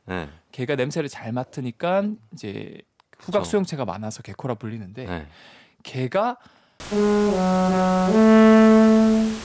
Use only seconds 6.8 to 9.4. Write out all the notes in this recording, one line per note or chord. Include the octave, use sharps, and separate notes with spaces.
G#3
F#3
F#3
A3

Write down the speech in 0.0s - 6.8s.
예. 개가 냄새를 잘 맡으니까 이제 후각 그쵸. 수용체가 많아서 개코라 불리는데 예. 개가